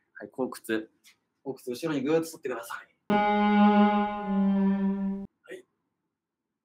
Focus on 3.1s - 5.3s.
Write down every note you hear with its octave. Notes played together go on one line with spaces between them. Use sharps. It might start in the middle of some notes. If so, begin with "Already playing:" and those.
Already playing: G#3
G3